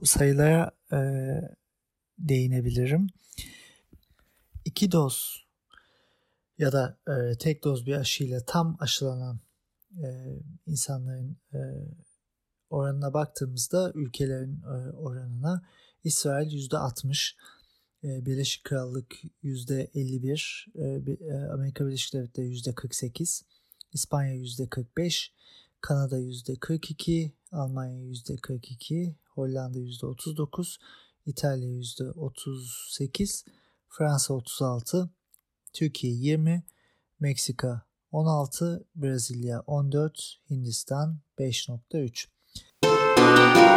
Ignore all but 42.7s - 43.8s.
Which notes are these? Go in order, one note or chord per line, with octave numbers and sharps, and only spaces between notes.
A4 C5
B2 B3 D4 D#5
F#5 G5 A#5
G3 F4 F#4 A#4